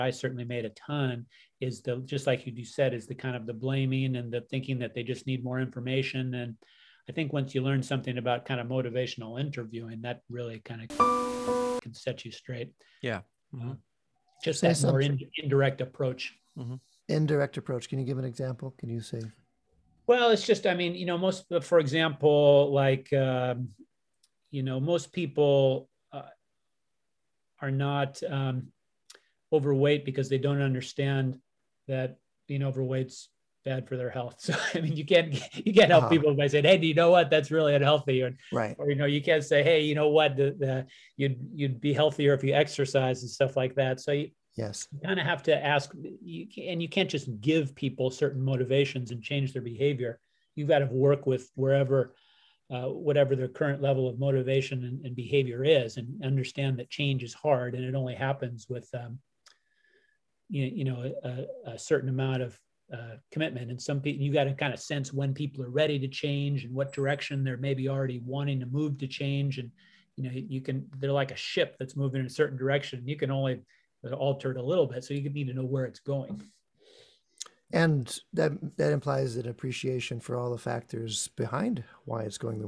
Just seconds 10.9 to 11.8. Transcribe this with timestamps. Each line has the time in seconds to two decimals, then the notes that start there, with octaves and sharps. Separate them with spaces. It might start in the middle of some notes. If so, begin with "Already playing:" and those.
Already playing: D4
10.99 B3 D6
11.47 B3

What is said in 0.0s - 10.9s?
I certainly made a ton is the just like you said is the kind of the blaming and the thinking that they just need more information and I think once you learn something about kind of motivational interviewing, that really kind of